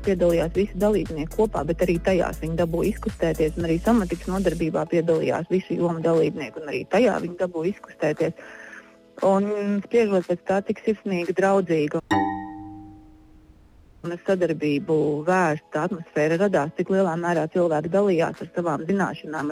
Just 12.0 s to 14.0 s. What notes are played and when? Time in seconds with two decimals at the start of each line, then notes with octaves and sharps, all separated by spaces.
12.11 G2 D#4 G5 B5 A#6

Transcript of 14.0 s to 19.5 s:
un sadarbību vērsta atmosfēra radās, cik lielā mērā cilvēki dalījās ar savām zināšanām,